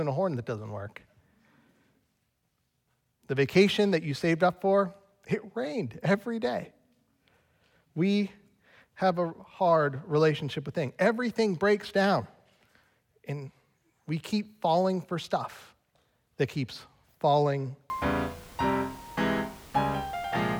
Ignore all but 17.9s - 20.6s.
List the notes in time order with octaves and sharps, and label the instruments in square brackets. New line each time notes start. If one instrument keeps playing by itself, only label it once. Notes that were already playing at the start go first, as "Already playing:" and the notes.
Already playing: [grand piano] C6
E2 C#3 G3
F2 C3 G3 A#5
C2 C3 E3 G#3
C#2 C#3 G3 G#5
G5
F5
G5
C2 A#2 F3 G#3 F5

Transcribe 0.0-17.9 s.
and a horn that doesn't work. The vacation that you saved up for, it rained every day. We have a hard relationship with things. Everything breaks down, and we keep falling for stuff that keeps falling